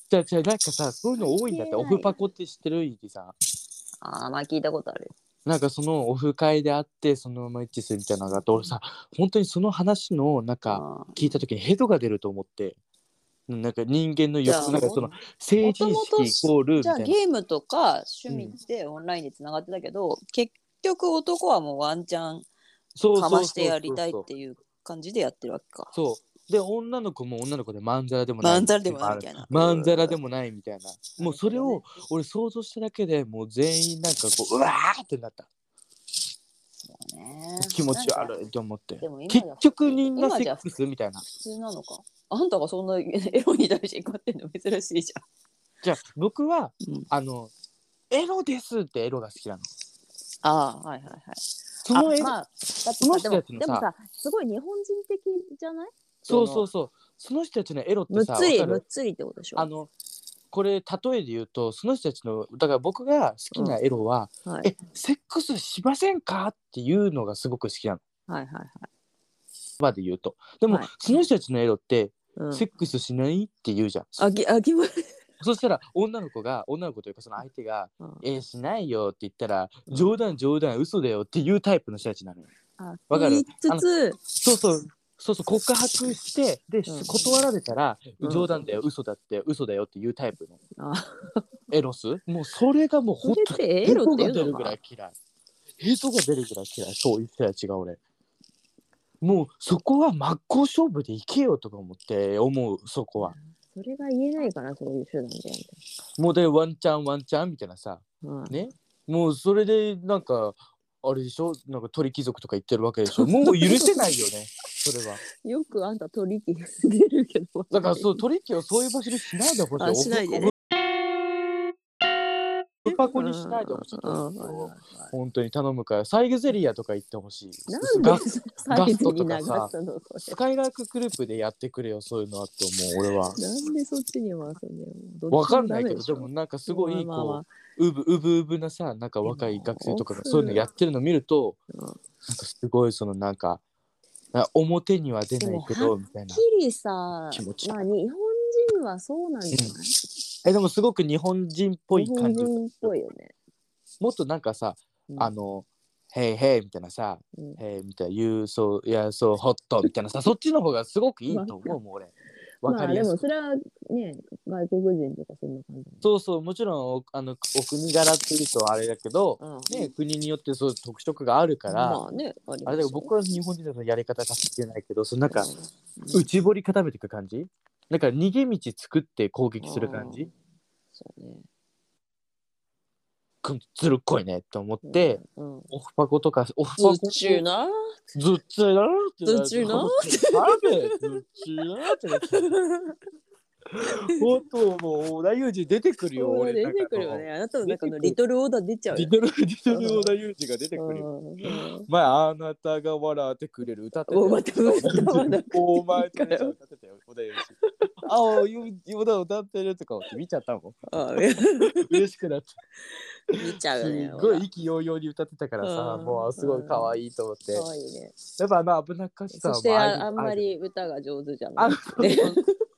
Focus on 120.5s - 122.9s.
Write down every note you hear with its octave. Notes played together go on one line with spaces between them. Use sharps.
F4 F#4
F#4 F5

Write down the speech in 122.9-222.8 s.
オフパコにしないでほしい本当に頼むから。サイグゼリアとか行ってほしい。なんガでサイズに流すスカイラークグループでやってくれよそういうのあって思う俺は。れなんでそっちに回すんだよ。わかんないけどでもなんかすごいまあまあまこううぶうぶうぶなさなんか若い学生とかがそういうのやってるの見るとあうんなんかすごいそのなんかあ表には出ないけどみたいな。きりさまあ日本人はそうなんじゃない、えでもすごく日本人っぽい日本感じ人っぽいよね、もっとなんかさうん。あの「へいへい」みたいなさうん「へい」みたいな「言うそういやそうホット」みたいなさそっちの方がすごくいいと思うもん俺わまあでかりやすく。もそれはね外国人とかそんな感じそうそうもちろんおあのお国柄っていうとあれだけど、うん。ね、国によってそういう特色があるから、まあねありあれだけど僕は日本人だとやり方が好きじゃないけどそのなんか内堀固めていく感じ？なんか逃げ道作って攻撃する感じ？そうねずるっこいねと思って、うんうん。オフパコとかオフパコずっちゅうなずっちゅうなってずっちゅうなずっちゅうなってなって。本当もう織田裕二出てくるよ俺。出てくるよね。あなたの中のリトルオーダー出ちゃうよ。リトルリトル織田裕二が出てくるよ。うん。うん。前あなたが笑ってくれる。歌ってお待って待って待って。お前とね歌ってたよ織田裕二ああゆだ歌ってるとか思って見ちゃったもん。あ嬉しくなって見ちゃうよねすごい意気揚々に歌ってたからさうん。もうすごい可愛いと思って。かわいいね。やっぱあの危なっかしさはそしてまああんまる。り歌が上手じゃあない